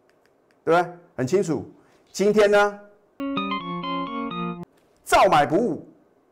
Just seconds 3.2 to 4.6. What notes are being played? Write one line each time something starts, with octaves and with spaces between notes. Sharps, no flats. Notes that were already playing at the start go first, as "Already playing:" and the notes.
Already playing: C#4
G3 D#6
C6
F3 C#6
C#4 C6
A#3 C#6
F3 D#6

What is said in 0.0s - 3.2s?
对不对？很清楚。今天呢，